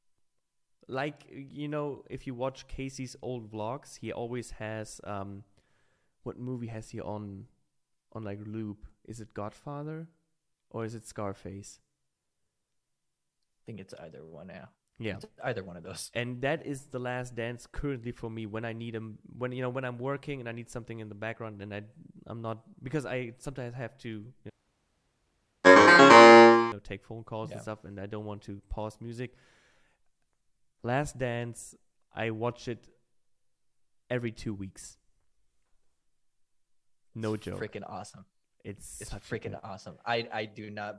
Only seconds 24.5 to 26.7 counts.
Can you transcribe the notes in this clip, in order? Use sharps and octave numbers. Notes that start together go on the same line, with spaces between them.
F#2
G#2
F3
C#3
A#2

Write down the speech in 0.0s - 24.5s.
like you know, if you watch Casey's old vlogs, he always has um, what movie has he on on like loop? Is it Godfather or is it Scarface? I think it's either one now. Yeah. It's either one of those. and that is the last dance currently for me when i need them when you know when i'm working and i need something in the background and i i'm not because i sometimes have to you